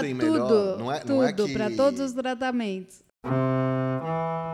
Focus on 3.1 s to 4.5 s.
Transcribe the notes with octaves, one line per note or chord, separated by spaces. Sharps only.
C3
E3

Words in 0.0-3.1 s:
tudo. Não é- tudo, não é que- para todos os tratamentos.